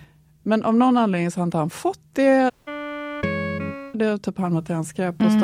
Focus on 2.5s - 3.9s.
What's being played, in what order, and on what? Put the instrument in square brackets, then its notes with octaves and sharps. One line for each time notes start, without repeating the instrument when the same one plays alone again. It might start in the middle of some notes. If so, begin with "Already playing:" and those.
[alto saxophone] D4
[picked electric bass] F#2 E3 G#3 [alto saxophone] C#5
[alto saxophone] C#4